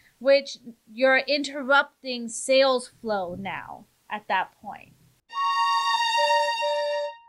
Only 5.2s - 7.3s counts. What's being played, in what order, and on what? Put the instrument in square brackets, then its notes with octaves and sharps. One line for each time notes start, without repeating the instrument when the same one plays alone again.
[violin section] A#5 [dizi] C#6
[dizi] D5
D5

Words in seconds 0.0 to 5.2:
which you're interrupting sales flow now at that point